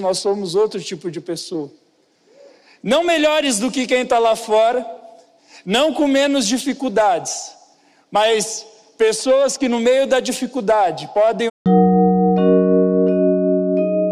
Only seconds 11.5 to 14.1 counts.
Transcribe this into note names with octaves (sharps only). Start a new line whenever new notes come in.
F#3 D#4 A#4 F#5
C#4 F#4 A#4 D#5
C#4 F#4 D#5
D#4 G#4 D#5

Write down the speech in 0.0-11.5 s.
nós somos outro tipo de pessoa. Não melhores do que quem está lá fora, não com menos dificuldades, mas pessoas que no meio da dificuldade podem